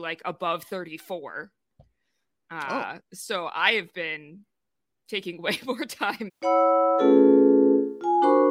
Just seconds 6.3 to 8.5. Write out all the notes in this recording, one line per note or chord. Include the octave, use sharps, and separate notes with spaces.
E4 C#5 F#5 B5 E6
A3 C#4 F4 G#4 A4 B4
F4 G#5
D4 F#4 A#4 C5 B5 C#6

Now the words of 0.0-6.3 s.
like above 34 Uh, So I have been taking way more time